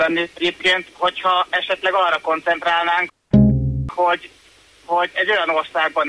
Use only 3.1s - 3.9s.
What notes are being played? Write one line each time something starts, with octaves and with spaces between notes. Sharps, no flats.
C#2 C3 G#3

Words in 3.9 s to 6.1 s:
hogy, hogy egy olyan országban